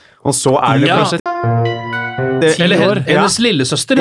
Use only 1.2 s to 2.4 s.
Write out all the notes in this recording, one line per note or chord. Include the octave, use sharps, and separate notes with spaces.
F4
A#2
B5
F#5
C3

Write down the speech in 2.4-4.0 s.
eller hen- Ja. hennes lillesøster.